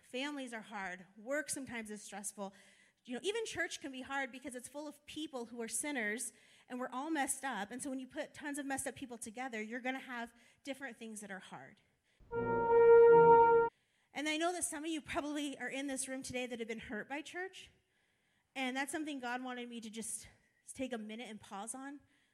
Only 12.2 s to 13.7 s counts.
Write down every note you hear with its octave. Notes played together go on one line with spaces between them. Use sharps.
A#1 A#2 F#3 B3 A#4
A#4
E2 C#3 E3 A#4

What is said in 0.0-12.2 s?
Families are hard. Work sometimes is stressful. You know, even church can be hard because it's full of people who are sinners and we're all messed up. And so when you put tons of messed up people together, you're going to have different things that are hard.